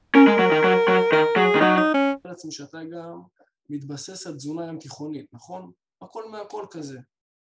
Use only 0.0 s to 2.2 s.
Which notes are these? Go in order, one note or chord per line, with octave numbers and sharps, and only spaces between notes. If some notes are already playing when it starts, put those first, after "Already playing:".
C#4 A#4
G#3
F#3
D#3
F#3
F#3
D#3 A#4
F#3 G#4
D#3
F#3 D#4
D#4
C#4